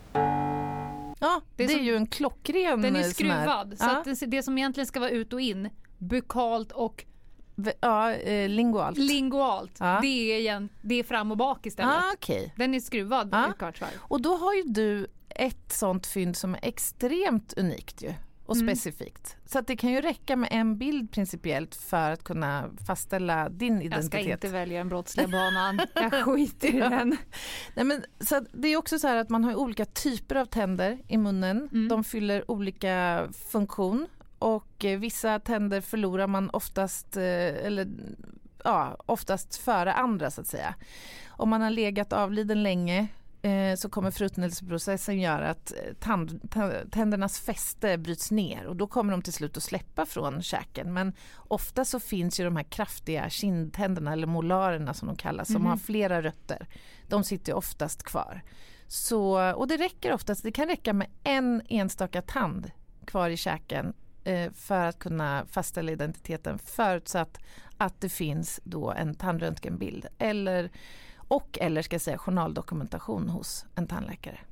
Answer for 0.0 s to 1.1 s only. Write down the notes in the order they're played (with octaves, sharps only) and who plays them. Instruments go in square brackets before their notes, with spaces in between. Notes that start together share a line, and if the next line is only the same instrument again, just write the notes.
[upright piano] G1 [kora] D3 [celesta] G#5